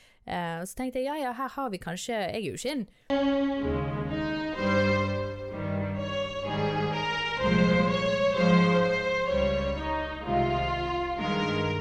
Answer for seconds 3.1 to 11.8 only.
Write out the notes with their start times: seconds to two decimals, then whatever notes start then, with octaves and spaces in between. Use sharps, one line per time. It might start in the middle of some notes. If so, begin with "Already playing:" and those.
Already playing: C#4
3.61 D#2 C#3 G#3
4.09 D#4
4.56 G2 G3 C5
5.50 G2 D#3 G3
5.98 C#5
6.45 G#2 D#3 G3 G#4
6.93 A#4
7.40 C2 A#2 F3 G#3 C5
7.88 C#5
8.35 G#2 F3 G#3 C5
8.82 C5
9.29 C#2 C#3 G3 C#5
9.76 D#4
10.24 C2 C3 D#3 G#3 F4
11.19 G2 D#3 G#3 A#4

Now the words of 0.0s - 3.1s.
Eh, og så tenkte jeg ja, ja, her har vi kanskje Jeg er jo ikke en